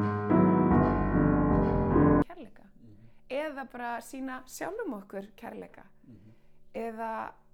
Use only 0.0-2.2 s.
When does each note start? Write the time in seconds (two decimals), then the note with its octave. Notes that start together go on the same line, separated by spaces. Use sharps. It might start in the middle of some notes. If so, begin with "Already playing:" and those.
Already playing: G#2
0.30 D#3 F#3 B3 E4
0.71 G1
1.11 F2 D3
1.50 F1
1.90 F2
1.96 D3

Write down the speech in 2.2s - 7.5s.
kærleika? Eða bara sína sjálfum okkur kærleika? Eða